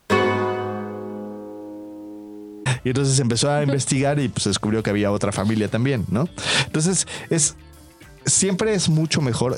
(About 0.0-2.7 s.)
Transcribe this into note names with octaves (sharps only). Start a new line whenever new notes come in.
G#2 B3 F#4